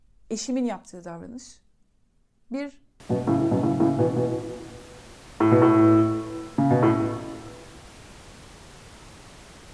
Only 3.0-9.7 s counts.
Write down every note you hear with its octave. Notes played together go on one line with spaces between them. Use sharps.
F#2 B2
A2 C#3
A2
F#2 B2
A2 C#3
A2 C#3
B2 E3
B2 E3
A2
B2
A2
C#3
B2
A2